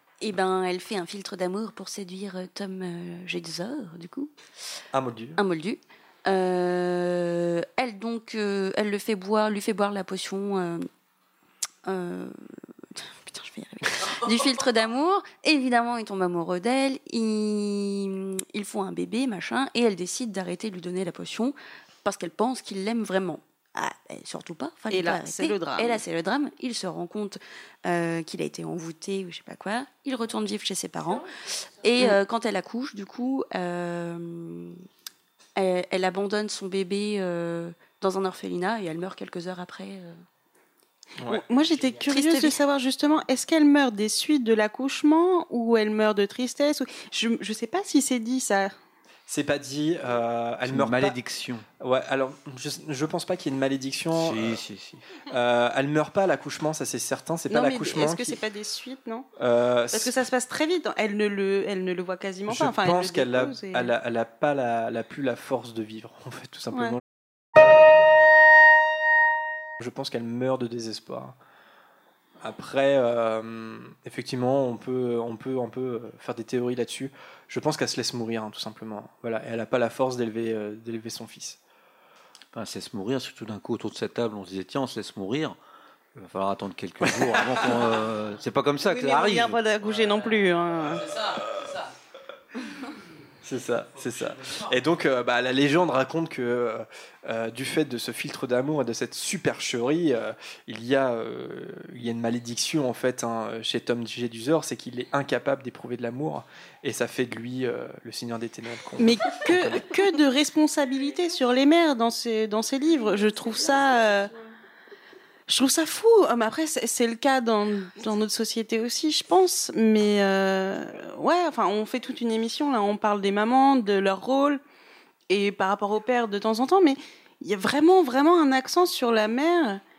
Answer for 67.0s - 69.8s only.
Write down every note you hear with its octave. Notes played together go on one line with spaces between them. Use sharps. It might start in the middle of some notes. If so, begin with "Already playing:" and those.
D#5 A#5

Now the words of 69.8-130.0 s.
Je pense qu'elle meurt de désespoir. Après, euh, effectivement, on peut, on peut, on peut faire des théories là-dessus. Je pense qu'elle se laisse mourir, hein, tout simplement. Voilà, et elle n'a pas la force d'élever, euh, d'élever son fils. Enfin, se laisse mourir, surtout d'un coup autour de cette table, on se disait tiens, on se laisse mourir. Il va falloir attendre quelques jours avant qu'on. euh, C'est pas comme ça Oui, que mais ça on arrive. vient pas d'accoucher non plus. hein. C'est ça, c'est ça. Et donc, euh, bah, la légende raconte que euh, euh, du fait de ce filtre d'amour et de cette supercherie, euh, il y a, il y a une malédiction en fait hein, chez Tom Jedusor, c'est qu'il est incapable d'éprouver de l'amour, et ça fait de lui le Seigneur des Ténèbres. Mais que, que de responsabilité sur les mères dans ces, dans ces livres. Je trouve ça, je trouve ça fou. Ah, mais après, c'est le cas dans, dans notre société aussi, je pense. Mais euh, ouais, enfin, on fait toute une émission là, on parle des mamans, de leur rôle et par rapport au père de temps en temps. Mais il y a vraiment, vraiment un accent sur la mère.